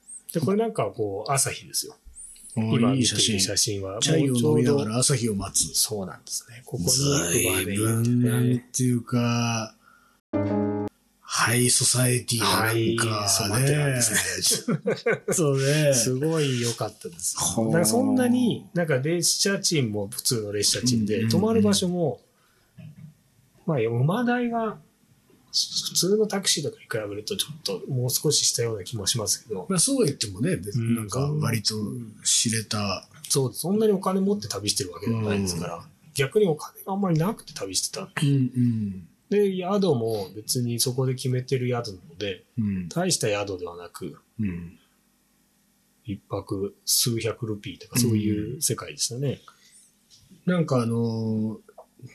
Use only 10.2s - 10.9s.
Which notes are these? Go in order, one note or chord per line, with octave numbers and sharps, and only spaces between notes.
G#2 D4 D5
G#3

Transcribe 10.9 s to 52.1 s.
ハイソサエティなハイなんかね。そうね。すごい良かったです。からそんなに、なんか列車賃も普通の列車賃で、うんうんうん泊まる場所も、まあ、馬代が、普通のタクシーとかに比べるとちょっともう少ししたような気もしますけど、まあそうは言ってもね、別になんか割と知れた、そうです。そんなにお金持って旅してるわけではないですから、逆にお金があんまりなくて旅してた。うんうん。で、宿も別にそこで決めてる宿なので、うん。大した宿ではなく、うん。一泊数百ルピーとかそういう世界でしたね。なんかあのー